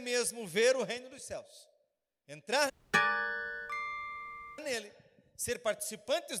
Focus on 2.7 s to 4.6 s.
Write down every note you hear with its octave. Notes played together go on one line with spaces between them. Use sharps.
A#4 D5 G#5 F#6 G#6 A6
D6 C7